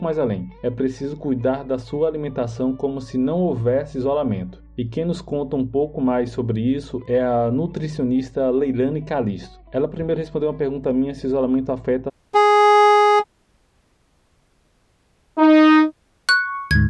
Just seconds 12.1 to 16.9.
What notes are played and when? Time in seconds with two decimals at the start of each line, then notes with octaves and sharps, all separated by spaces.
12.35 G#4
15.39 D#4
16.29 C#6 F#6
16.71 D2 G#2 G#6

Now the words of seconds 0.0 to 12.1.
mais além, é preciso cuidar da sua alimentação como se não houvesse isolamento. E quem nos conta um pouco mais sobre isso é a nutricionista Leilane Calisto. Ela primeiro respondeu uma pergunta minha se isolamento afeta